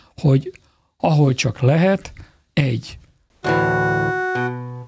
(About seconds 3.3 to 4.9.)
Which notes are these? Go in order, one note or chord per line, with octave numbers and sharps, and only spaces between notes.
D2 A2 E3 F#4
B2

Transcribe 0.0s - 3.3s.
hogy ahol csak lehet, egy,